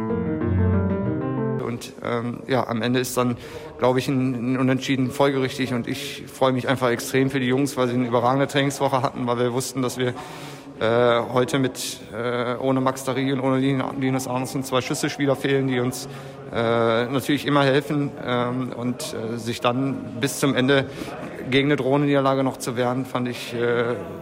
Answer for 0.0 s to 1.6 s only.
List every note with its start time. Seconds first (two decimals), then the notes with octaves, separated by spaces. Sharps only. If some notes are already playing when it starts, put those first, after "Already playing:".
Already playing: A2
0.09 F2 A#3
0.26 D#3
0.41 F#2 A#2
0.58 A3
0.73 G3
0.90 G3
1.05 C3 D#3
1.21 C4
1.37 A3